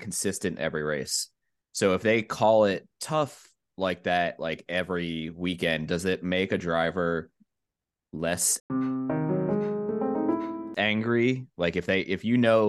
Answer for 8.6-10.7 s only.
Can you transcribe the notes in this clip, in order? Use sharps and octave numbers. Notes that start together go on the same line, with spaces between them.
C3
D#3
F#3
G#3
A3
C4
D#4
E4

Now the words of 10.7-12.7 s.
angry? Like if they, if you know,